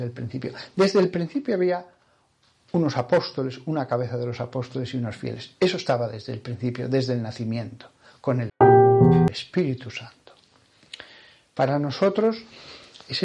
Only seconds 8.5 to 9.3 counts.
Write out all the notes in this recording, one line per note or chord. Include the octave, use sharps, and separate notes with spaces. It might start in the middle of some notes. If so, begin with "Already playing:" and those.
A#2 G4 G5
E2